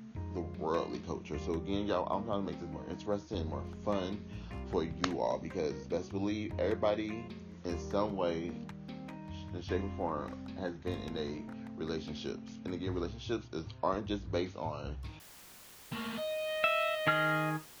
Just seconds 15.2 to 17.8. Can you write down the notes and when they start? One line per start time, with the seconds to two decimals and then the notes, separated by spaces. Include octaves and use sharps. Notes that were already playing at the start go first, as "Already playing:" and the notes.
15.93 A3 A#3
16.18 D#5
16.64 E5
17.07 D#3 G#4 F6